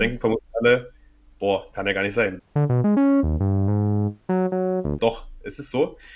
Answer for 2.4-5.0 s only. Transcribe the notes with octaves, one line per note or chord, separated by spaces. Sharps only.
D3
B2
G#3
C#4
D#2
G2
G#2
F#3
F#3
D2